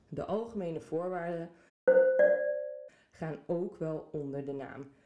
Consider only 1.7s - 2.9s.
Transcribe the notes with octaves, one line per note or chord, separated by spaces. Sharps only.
C5
D5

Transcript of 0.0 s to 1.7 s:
De algemene voorwaarden